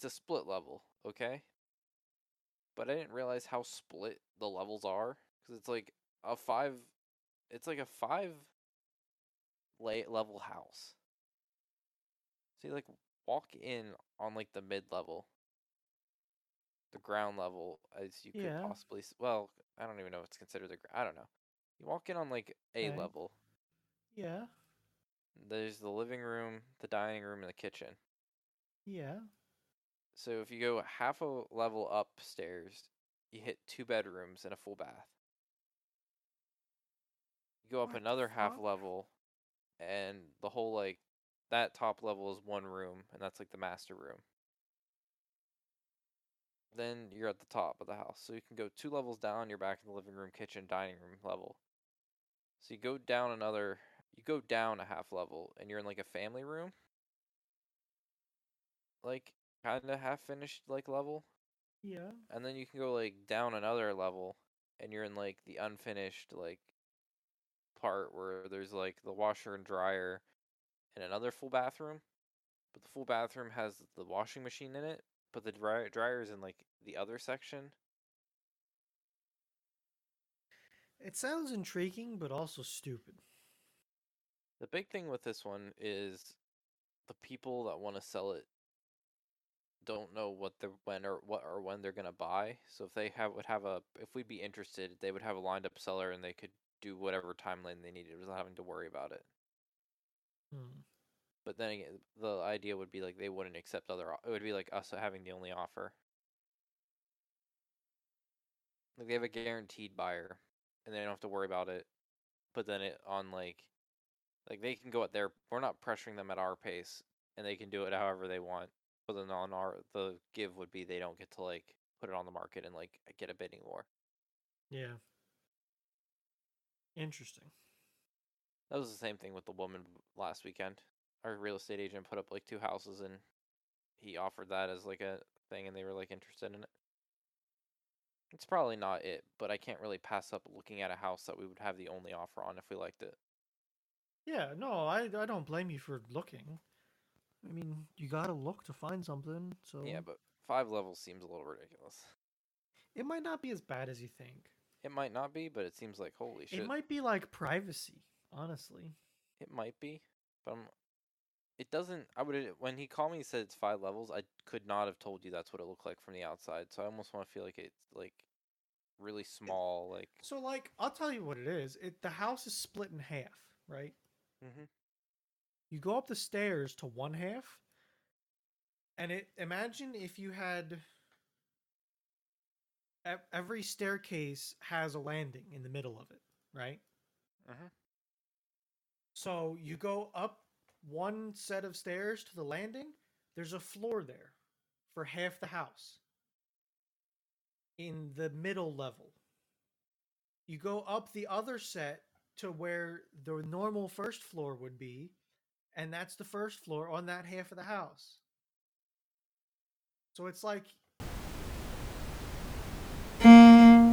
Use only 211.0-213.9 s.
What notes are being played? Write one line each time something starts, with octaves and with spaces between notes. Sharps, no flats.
A#3